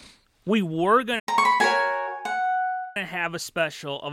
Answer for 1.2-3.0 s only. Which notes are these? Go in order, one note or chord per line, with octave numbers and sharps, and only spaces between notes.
A#5
C#6
B5
F#4 A#4 C#5 G#5
F#5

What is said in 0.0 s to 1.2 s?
we were going